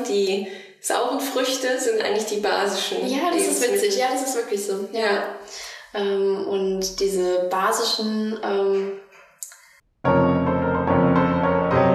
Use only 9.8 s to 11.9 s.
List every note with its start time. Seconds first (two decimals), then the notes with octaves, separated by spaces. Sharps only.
10.04 F1 F2 C#3 F3 A#4 C#5
10.46 A4 C5
10.62 A#4
10.75 C5
10.87 F#1 F2 C#3 F3 A#4 C#5
11.16 A4 C5
11.43 A#4 C#5
11.71 C3 F#3 C5 D#5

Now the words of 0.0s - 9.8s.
die sauren Früchte sind eigentlich die basischen. Ja, das ist witzig. Ja, das ist wirklich so. Ja. Ähm, und diese basischen, ähm,